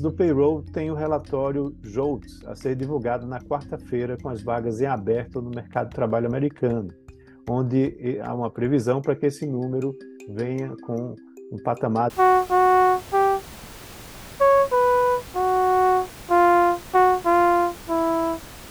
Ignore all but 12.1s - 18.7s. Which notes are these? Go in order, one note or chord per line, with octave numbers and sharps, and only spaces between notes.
F#4
F#4
G4
C#5
B4
F#4
F4
F#4
F4
E4